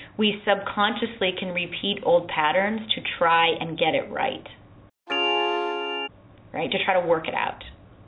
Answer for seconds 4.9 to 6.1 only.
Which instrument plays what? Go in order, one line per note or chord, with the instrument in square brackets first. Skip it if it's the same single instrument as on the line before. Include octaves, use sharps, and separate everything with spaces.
[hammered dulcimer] C#4 G#4 [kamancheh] F4 A5 [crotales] A6 D7 F7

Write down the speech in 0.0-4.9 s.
we subconsciously can repeat old patterns to try and get it right,